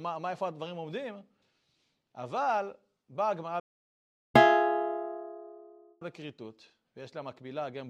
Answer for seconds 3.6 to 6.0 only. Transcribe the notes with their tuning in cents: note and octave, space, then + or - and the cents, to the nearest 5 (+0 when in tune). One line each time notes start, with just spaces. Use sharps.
F4 -10 G#4 +5 E5 +0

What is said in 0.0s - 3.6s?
מה, מה, איפה הדברים עומדים? אבל באה הגמרא